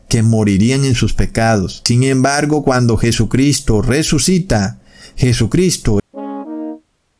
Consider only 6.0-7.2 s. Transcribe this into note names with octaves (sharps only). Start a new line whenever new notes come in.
G#3 C#4
A#3 D#4